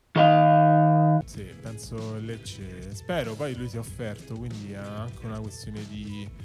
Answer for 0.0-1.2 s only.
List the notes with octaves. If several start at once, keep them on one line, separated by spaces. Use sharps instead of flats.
D#3 D#5 F5